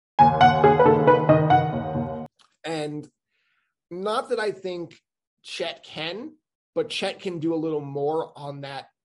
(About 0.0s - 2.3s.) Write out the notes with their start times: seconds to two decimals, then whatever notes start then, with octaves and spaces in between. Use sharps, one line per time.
0.19 D#2 G#5
0.41 D#2 F#5
0.63 D#2 G#4
0.79 B4
0.85 D#3 A4
1.07 D#3 B4
1.29 D#3 D#5
1.50 D#3 F#5
1.72 D#2
1.94 D#2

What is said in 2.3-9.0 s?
And not that I think Chet can, but Chet can do a little more on that